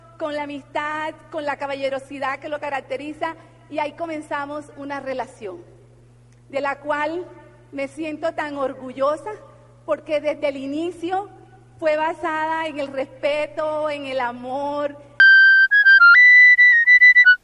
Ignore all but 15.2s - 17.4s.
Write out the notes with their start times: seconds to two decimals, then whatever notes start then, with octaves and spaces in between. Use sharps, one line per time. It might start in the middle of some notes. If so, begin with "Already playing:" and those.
Already playing: G6
15.71 G#6
15.85 G6
16.00 F6
16.15 B6
16.58 B6
16.73 A#6
16.86 B6
17.01 B6
17.15 B6
17.25 F#6